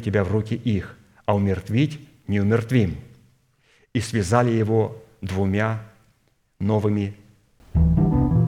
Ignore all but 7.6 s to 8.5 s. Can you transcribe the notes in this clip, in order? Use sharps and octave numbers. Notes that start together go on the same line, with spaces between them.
D1 E3
G#1 D3 E3 G3
E1 C2 B3 D4
A#2 E3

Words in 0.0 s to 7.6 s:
тебя в руки их, а умертвить не умертвим». И связали его двумя новыми